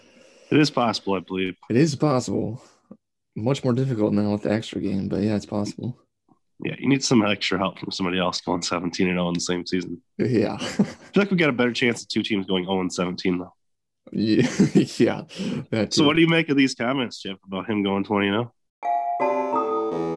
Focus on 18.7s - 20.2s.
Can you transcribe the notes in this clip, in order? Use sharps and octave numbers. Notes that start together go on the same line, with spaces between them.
F5 G#5
C3 F#4 D5 A5
A2 A#5 D#6
E2